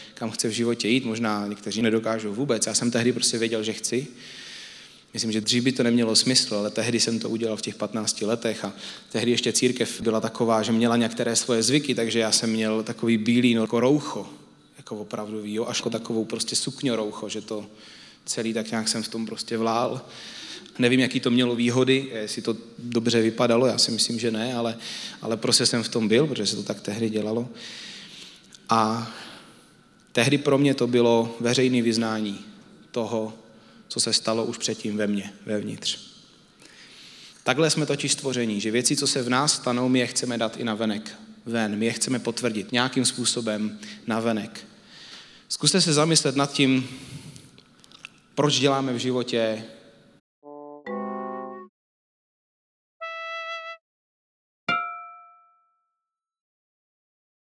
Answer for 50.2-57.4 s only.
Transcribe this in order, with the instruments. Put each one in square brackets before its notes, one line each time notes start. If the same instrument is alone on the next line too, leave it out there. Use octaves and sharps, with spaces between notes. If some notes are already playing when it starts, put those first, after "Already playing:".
[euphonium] D3
[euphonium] C3 [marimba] G#3 B4 [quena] F#4
[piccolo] E5
[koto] F5 [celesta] E6 D7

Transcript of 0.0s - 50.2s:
kam chce v životě jít, možná někteří nedokážou vůbec. Já jsem tehdy prostě věděl, že chci. Myslím, že dřív by to nemělo smysl, ale tehdy jsem to udělal v těch 15 letech a tehdy ještě církev byla taková, že měla některé svoje zvyky, takže já jsem měl takový bílý no, jako roucho, jako opravdu jo, až jako takovou prostě sukňoroucho, že to celý tak nějak jsem v tom prostě vlál. Nevím, jaký to mělo výhody, jestli to dobře vypadalo, já si myslím, že ne, ale, ale prostě jsem v tom byl, protože se to tak tehdy dělalo. A tehdy pro mě to bylo veřejné vyznání toho, co se stalo už předtím ve mně, vevnitř. Takhle jsme totiž stvoření, že věci, co se v nás stanou, my je chceme dát i na venek, ven. My je chceme potvrdit nějakým způsobem na venek. Zkuste se zamyslet nad tím, proč děláme v životě